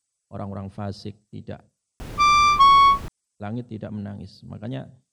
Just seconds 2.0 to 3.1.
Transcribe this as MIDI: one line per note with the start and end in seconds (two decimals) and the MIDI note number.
2.19 2.53 86
2.60 2.91 85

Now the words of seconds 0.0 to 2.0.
Orang-orang fasik tidak.